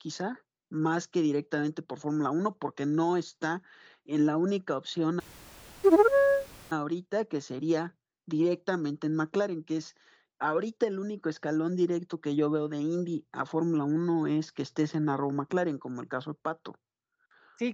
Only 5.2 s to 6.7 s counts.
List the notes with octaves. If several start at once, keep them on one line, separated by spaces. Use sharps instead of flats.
G4
E4
G#4
A#4
C#5